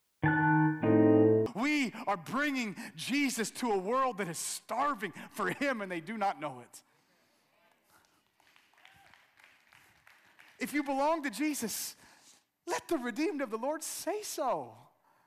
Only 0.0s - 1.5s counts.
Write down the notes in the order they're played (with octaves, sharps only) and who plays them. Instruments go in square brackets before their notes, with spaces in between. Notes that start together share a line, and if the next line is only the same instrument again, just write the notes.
[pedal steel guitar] D#3 A5 F#6
[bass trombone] A2 [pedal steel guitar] C4 D#4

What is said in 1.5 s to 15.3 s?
We are bringing Jesus to a world that is starving for Him and they do not know it. If you belong to Jesus, let the redeemed of the Lord say so.